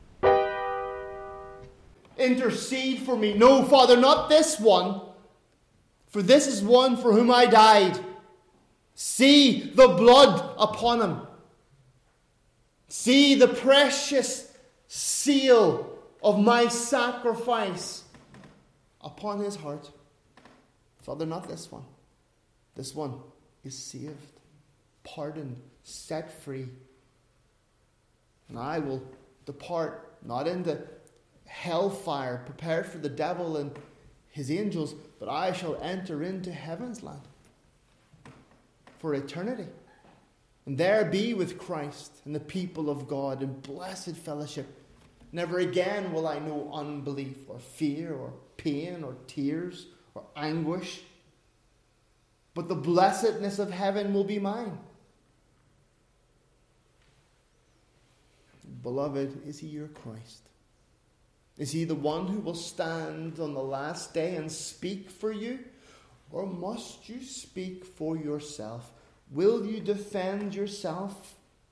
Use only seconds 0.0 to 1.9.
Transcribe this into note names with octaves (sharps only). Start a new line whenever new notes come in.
G4 B4 D#5 G5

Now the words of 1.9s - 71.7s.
intercede for me. No, Father, not this one, for this is one for whom I died. See the blood upon him. See the precious seal of my sacrifice upon his heart. Father, not this one. This one is saved, pardoned, set free. And I will depart not into hellfire prepared for the devil and his angels, but I shall enter into heaven's land for eternity. And there be with Christ and the people of God in blessed fellowship. Never again will I know unbelief or fear or pain or tears or anguish. But the blessedness of heaven will be mine. Beloved, is he your Christ? Is he the one who will stand on the last day and speak for you? Or must you speak for yourself? Will you defend yourself